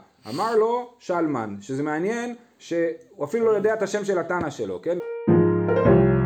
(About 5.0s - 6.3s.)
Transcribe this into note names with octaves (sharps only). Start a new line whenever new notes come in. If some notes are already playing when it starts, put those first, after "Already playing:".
Already playing: A#4
G#2 F3 G#3
A#4
C5
C2 C3 F3 C#5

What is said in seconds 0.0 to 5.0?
אמר לו שלמן, שזה מעניין שהוא אפילו לא יודע את השם של התנא שלו, כן?